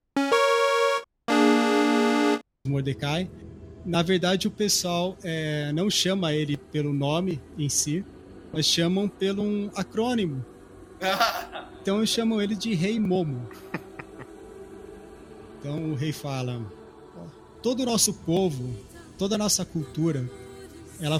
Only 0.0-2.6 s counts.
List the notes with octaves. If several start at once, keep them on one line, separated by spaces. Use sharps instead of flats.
C#4
A#4 C#5 C#6
A#3 D4 G#4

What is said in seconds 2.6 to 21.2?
Mordecai. Na verdade, o pessoal é, não chama ele pelo nome em si, mas chamam pelo um acrônimo. Então chamam ele de Rei Momo. Então o rei fala: todo o nosso povo, toda a nossa cultura ela